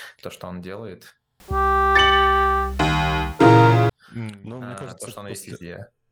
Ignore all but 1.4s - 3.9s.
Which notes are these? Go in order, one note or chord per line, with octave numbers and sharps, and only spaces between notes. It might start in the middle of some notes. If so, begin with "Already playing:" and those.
C2 G4
A6 C#7 F#7
D#2
A#2 C#3 E3 F4 A#4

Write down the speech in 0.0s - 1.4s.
то, что он делает?